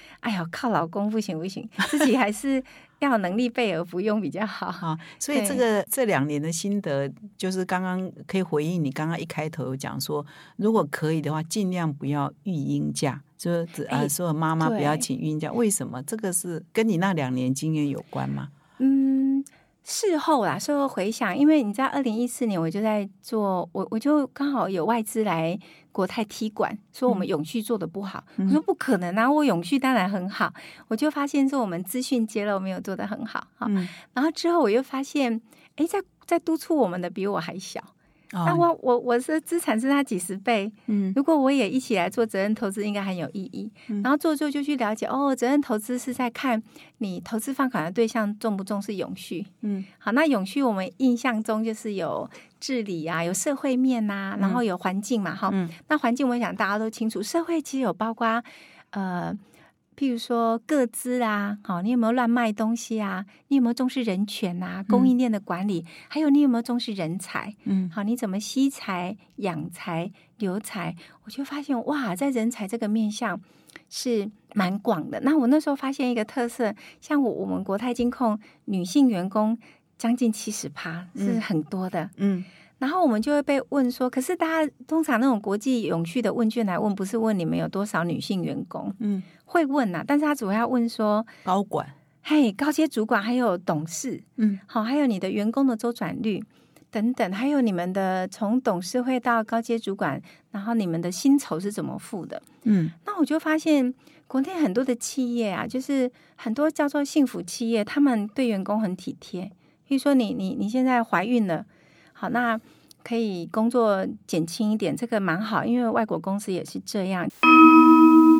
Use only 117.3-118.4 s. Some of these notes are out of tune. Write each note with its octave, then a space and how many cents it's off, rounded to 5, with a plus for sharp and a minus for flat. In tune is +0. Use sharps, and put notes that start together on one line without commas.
B3 -15 D#4 +45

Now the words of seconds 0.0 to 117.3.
哎呀，靠老公不行不行，自己还是要能力备而不用比较好。啊，所以这个这两年的心得，就是刚刚可以回应你刚刚一开头讲说，如果可以的话，尽量不要育婴假，就是指呃，哎所有妈妈不要请育婴假。为什么？这个是跟你那两年经验有关吗？嗯，事后啦，事后回想，因为你知道二零一四年我就在做，我我就刚好有外资来国泰踢馆，说我们永续做的不好，我说不可能啊，我永续当然很好，我就发现说我们资讯揭露没有做的很好哈，然后之后我又发现，哎，在在督促我们的比我还小。那我我我是资产是他几十倍，嗯，如果我也一起来做责任投资，应该很有意义。然后做做就去了解，哦，责任投资是在看你投资放款的对象重不重视永续，嗯，好，那永续我们印象中就是有治理啊，有社会面呐，然后有环境嘛，哈，那环境我想大家都清楚，社会其实有包括呃。譬如说，各资啊，好，你有没有乱卖东西啊？你有没有重视人权啊？供应链的管理，还有你有没有重视人才？嗯，好，你怎么吸财、养财、留财？我就发现，哇，在人才这个面向是蛮广的。那我那时候发现一个特色，像我我们国泰金控女性员工将近七十趴，是很多的。嗯。然后我们就会被问说，可是大家通常那种国际永续的问卷来问，不是问你们有多少女性员工，嗯，会问呐，但是他主要问说高管，嘿，高阶主管还有董事，嗯，好，还有你的员工的周转率等等，还有你们的从董事会到高阶主管，然后你们的薪酬是怎么付的，嗯，那我就发现国内很多的企业啊，就是很多叫做幸福企业，他们对员工很体贴，比如说你你你现在怀孕了。好，那可以工作减轻一点，这个蛮好，因为外国公司也是这样。